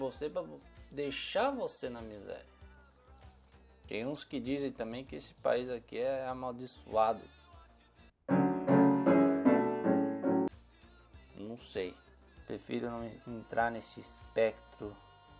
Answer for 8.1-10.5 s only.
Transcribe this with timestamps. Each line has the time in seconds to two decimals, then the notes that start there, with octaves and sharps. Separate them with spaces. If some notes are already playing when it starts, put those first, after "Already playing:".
8.29 D2 D3 F#3 C#4
8.67 D2 C#3 F#3 A3 C#4
9.06 F#2 E3 G#3 C#4 G#4
9.45 B2 A3 D4 F#4 A4
9.84 A2 G#3 C#4
10.23 A2 F#3 C#4 F#4